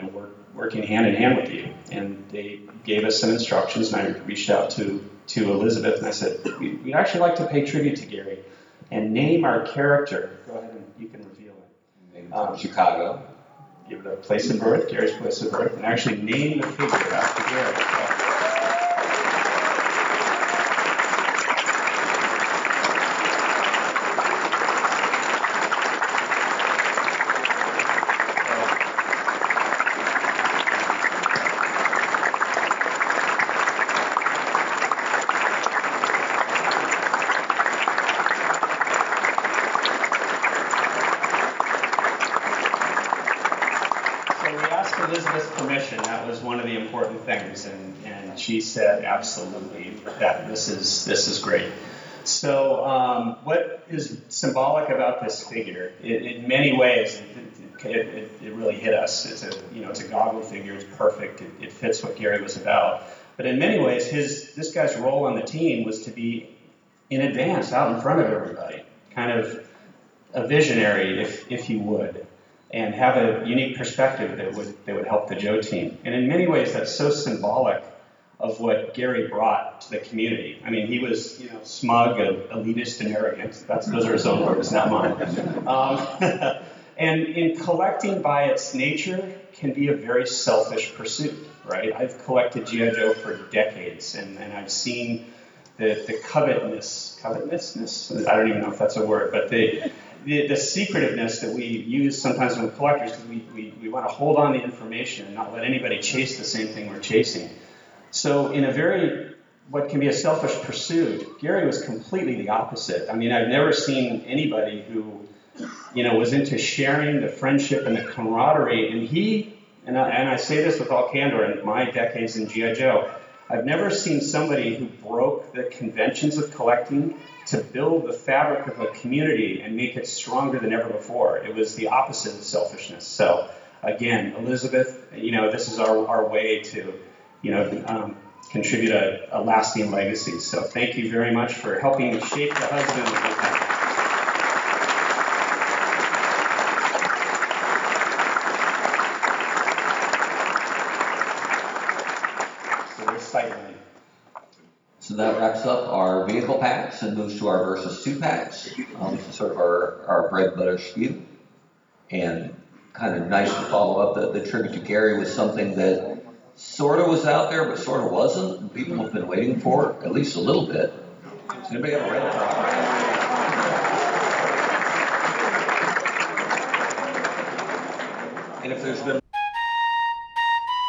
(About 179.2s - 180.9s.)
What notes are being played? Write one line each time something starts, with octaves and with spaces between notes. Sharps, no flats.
G#5
A#5
A#5
B5